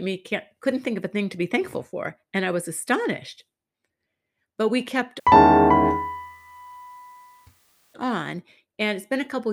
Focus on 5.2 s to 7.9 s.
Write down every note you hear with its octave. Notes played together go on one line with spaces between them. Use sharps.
B5
E2 D#3 G#3 C#4 E4 A5
B5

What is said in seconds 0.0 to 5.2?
at me, can't couldn't think of a thing to be thankful for. And I was astonished. But we kept